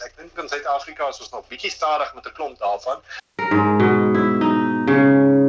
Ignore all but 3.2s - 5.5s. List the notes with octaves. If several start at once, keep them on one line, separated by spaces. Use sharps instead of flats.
A#4
G#2
B2
E4
D#4
C#3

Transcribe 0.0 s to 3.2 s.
Ek dink in Suid-Afrika is ons nog bietjie stadig met 'n klomp daarvan,